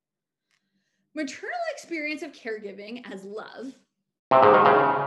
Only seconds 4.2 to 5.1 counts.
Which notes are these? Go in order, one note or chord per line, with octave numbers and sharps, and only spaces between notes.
C3
G#2
D#3
C#3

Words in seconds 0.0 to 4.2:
Maternal experience of caregiving as love